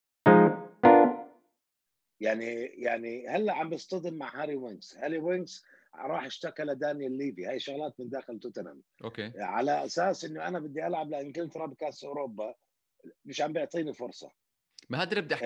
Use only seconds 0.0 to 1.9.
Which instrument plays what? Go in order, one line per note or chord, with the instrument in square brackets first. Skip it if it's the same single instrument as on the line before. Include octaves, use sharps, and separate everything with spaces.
[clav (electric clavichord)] F3 G#3 D#4
B3 D4 F4 A#4